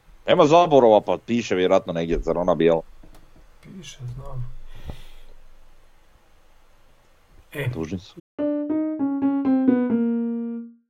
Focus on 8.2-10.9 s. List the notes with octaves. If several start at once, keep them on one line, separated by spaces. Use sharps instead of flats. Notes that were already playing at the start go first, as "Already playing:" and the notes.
D4
D#4
C#4
C#4
C4
B3
A#3